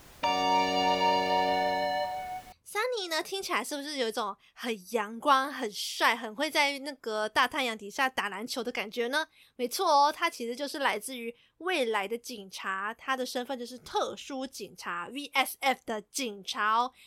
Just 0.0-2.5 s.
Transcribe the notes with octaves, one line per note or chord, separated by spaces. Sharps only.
F#2 D5 F#5 A#5